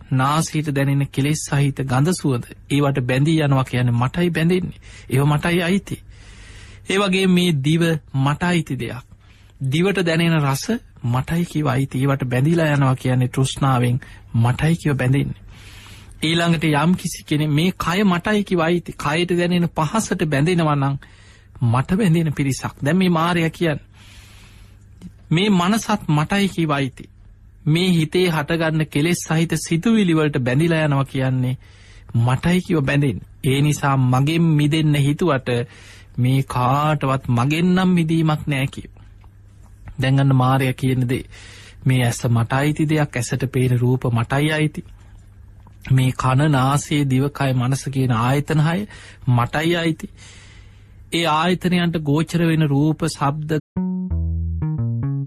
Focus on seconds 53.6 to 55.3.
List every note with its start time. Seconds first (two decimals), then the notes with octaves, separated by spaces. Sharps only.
53.77 F#3
54.11 E2
54.62 D#3
54.78 A#2
55.03 C#3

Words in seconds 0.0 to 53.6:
නාසීට දැනෙන කෙලෙස් සහිත ගඳ සුවද ඒවට බැඳී යනවා කියන මටයි බැඳෙන්නේ ඒව මටයි අයිති. ඒවගේ මේ දිව මට අයිති දෙයක්. දිවට දැනෙන රස මටයිකි වයිති ඒවට බැඳිලා යනවා කියන්නේ තෘෂ්ණාවෙන් මටයිකිව බැඳෙන්නේ. ඊළඟට යම් කිසි කෙනෙ මේ කය මටයිකි වයිති කයට දැනෙන පහසට බැඳෙනවන්නං මට බැඳෙන පිරිසක් දැම මේ මාරය කියන්න. මේ මනසත් මටයිකි වයිති. මේ හිතේ හටගන්න කෙලෙස් සහිත සිතුවිලිවලට බැඳිලා යනවා කියන්නේ මටයිකිව බැඳෙන්. ඒ නිසා මගෙන් මිදෙන්න හිතුවට මේ කාටවත් මගෙන්නම් මිදීමක් නෑකිව. දැඟන්න මාරය කියනදේ මේ ඇස මට අයිති දෙයක් ඇසට පේන රූප මටයි අයිති. මේ කණ නාසේ දිවකයි මනස කියන ආයතනහය මටයි අයිති. ඒ ආයතනයන්ට ගෝචර වෙන රූප සබ්ද